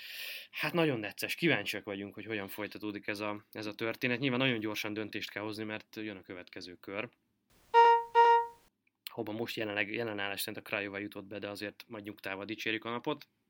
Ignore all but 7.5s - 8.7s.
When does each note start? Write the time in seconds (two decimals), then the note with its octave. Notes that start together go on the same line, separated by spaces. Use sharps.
7.74 A#4
8.15 A#4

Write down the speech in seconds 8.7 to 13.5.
Hova most jelenleg, jelenállás szerint a Krajova jutott be, de azért majd nyugtával dicsérjük a napot.